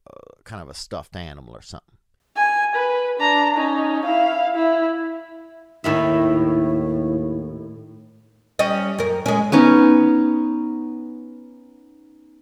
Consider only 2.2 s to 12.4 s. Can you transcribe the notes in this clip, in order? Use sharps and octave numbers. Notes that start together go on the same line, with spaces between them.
G#5
B4
D4 A#5
C#4 D#4
E4 F5
E4
D#2 A2 D#3 E4 E5
G3 C#4 D#5
F#2 A#4
G#3 C#4
B3 C#4 D#4